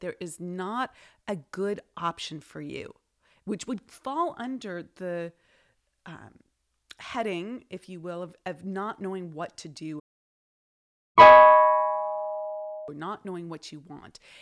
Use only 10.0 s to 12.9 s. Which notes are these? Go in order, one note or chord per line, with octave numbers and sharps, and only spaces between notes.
D#5 G#5 B5 C#6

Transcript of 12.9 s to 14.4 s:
or not knowing what you want.